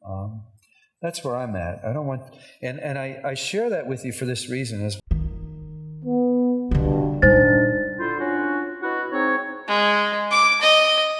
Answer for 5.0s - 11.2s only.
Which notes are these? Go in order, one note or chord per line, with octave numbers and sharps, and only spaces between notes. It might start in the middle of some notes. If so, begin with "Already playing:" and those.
D#3
B3
G2 B2 D3 D4
A#2 D#3 G3 D4 D#4 C5 A6
D3 E4 F4 C5
C#4 D4 F4 F#4
B2 E4 F#4
G#2 C4 D#4 C#5
G#3
D6
D#5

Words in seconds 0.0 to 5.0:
Um, that's where I'm at. I don't want, and, and I, I share that with you for this reason, as